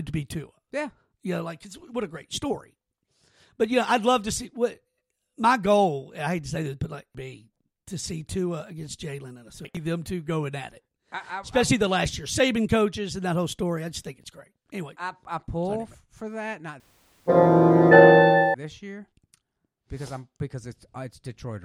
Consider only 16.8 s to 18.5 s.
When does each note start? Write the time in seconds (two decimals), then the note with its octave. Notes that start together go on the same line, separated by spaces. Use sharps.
17.28 F#2 B2 E3 F3
17.91 A#4 C#5 G5 A5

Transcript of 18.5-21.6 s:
this year, because I'm because it's it's Detroit